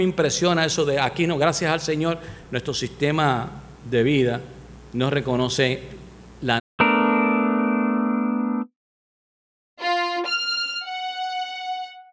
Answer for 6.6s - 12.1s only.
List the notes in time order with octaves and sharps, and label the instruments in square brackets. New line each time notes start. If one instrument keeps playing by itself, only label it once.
[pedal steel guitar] A3 B3 D4 A#4
[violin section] F4
F6
F#5